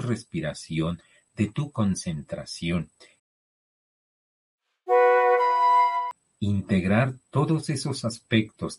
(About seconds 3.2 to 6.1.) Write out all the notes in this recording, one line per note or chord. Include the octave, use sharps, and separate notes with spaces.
F#4 B4
F5 B5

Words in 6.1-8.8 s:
integrar todos esos aspectos